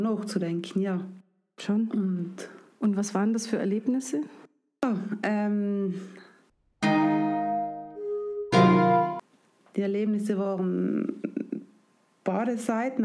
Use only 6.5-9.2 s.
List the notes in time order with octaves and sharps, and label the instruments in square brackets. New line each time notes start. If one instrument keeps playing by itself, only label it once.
[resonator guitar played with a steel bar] D#3 D#4 [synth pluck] G#3 [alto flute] G5
[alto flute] F5
G#4
[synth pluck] C3 D#3 F#3 [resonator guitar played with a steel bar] F4 A#4 F5 [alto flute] B5